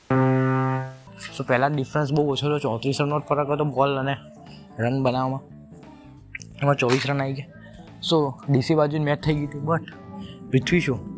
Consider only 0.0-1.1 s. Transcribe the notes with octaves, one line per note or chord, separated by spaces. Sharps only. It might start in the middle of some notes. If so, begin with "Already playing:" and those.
C3